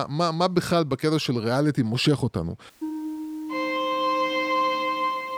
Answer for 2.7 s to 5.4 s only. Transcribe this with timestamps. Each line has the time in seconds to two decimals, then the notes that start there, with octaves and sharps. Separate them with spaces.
2.81 D#4
3.52 C5 C6